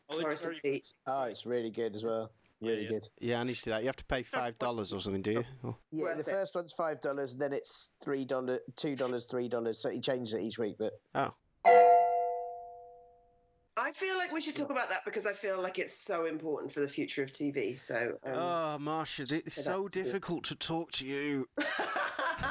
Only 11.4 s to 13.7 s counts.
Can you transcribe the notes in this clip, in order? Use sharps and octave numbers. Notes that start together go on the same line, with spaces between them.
B4 F5 F#5 A5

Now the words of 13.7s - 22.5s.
I feel like we should talk about that because I feel like it's so important for the future of TV. So um, Oh, Marsha, it's so that's it. difficult to talk to you.